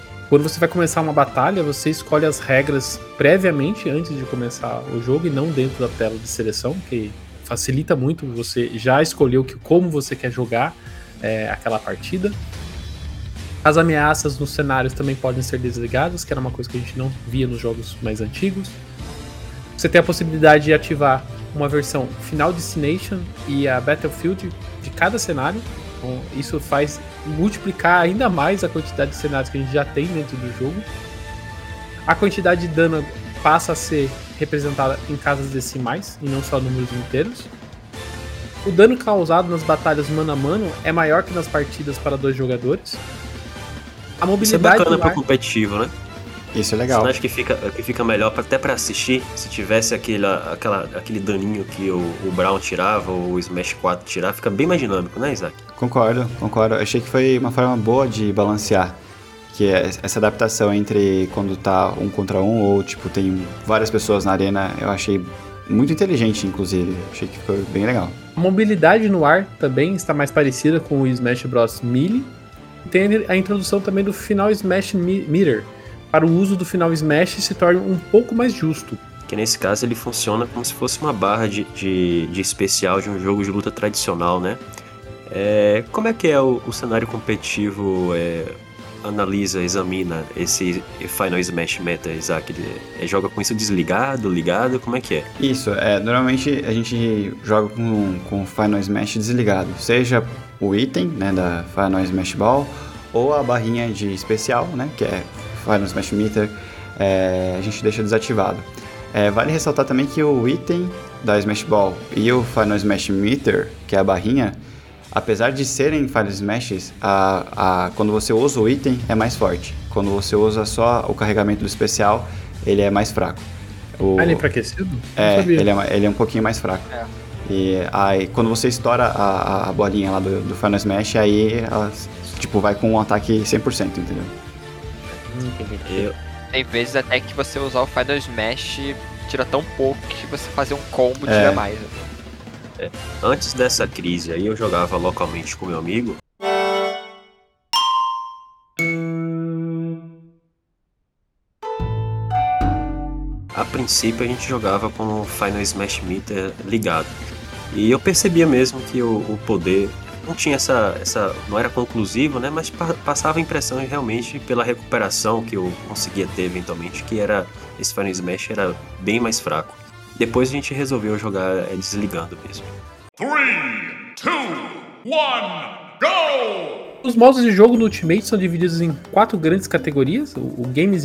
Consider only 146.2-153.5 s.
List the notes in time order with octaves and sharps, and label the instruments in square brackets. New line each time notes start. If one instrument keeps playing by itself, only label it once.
[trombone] G3 [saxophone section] A3 [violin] F#5 C#6
[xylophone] A#5 C6
[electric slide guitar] E3 [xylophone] C#7
[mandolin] A4 B4
[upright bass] A1
[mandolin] D4 F#5
[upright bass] F#1 D#4